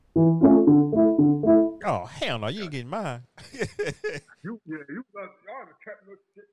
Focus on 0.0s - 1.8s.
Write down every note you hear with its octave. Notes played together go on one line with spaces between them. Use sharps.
E3
A3 C#4 F4
D3
A3 E4
D3
A3 E4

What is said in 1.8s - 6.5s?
Oh hell no, you ain't getting mine. You, yeah, you got y'all the of this ship.